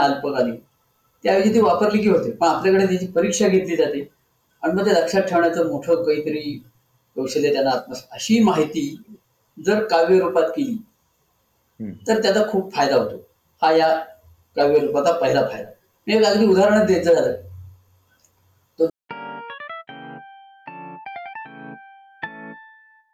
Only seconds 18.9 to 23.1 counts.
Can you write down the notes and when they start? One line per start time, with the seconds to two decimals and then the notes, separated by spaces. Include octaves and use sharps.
19.11 D3 G3 A#3 C#4 A#4
19.50 C#5
19.60 D5
19.69 E5
19.89 C#3 E3 A#3 C#4 G5
20.67 D3 F3 C#4 A5
21.06 G5
21.16 F5
21.26 G5
21.35 A5
21.45 C#3 E3 A3 C#4 G5
22.23 E3 A3 C#4 A5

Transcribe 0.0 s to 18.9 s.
अल्पकालीन. त्याऐवजी ती वापरली की होते पण आपल्याकडे त्याची परीक्षा घेतली जाते. आणि मग ते लक्षात ठेवण्याचं मोठं काहीतरी कौशल्य त्यांना आत्मस अशी माहिती जर काव्य रूपात केली. तर त्याचा खूप फायदा होतो. हा या काव्य रूपाचा पहिला फायदा. मी एक अगदी उदाहरण द्यायचं झालं. तर